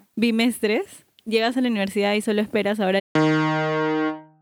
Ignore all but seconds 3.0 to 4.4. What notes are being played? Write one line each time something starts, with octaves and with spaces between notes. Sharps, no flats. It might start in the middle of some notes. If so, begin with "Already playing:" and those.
D#3